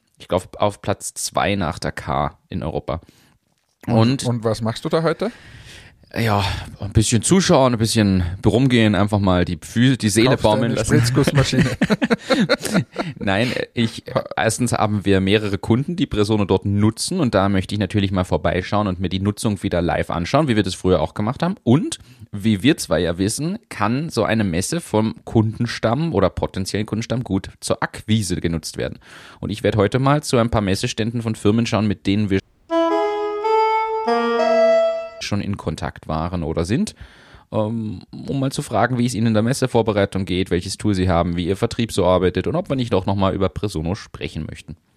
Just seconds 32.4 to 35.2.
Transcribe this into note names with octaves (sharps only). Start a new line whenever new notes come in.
E4
G#4
A4
A#3
E5